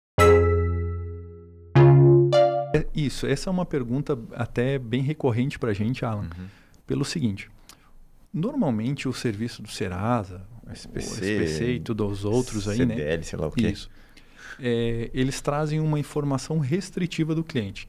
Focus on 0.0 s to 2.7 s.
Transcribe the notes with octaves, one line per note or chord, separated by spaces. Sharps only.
F2 G#4 E6 B6
C#3 F4
D5 F5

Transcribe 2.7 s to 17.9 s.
é isso. Essa é uma pergunta até bem recorrente para a gente, Alan. Uhum. Pelo seguinte, normalmente o serviço do Serasa, SPC, o SPC e todos os outros aí, né? CDL, sei lá o quê. Isso. É, eles trazem uma informação restritiva do cliente.